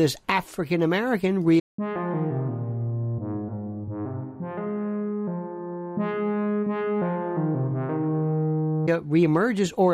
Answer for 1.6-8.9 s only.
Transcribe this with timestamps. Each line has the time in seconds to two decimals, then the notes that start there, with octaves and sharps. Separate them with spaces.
1.78 G#3
1.96 F3
2.13 D#3
2.31 C3
2.48 A#2
3.18 G#2
3.48 A#2
3.53 G#2
3.88 G#2
4.05 C3
4.40 F3
4.57 G#3
5.27 F3
5.97 G#3
6.66 G#3
7.02 F3
7.37 D#3
7.54 C3
7.71 C3
7.89 D#3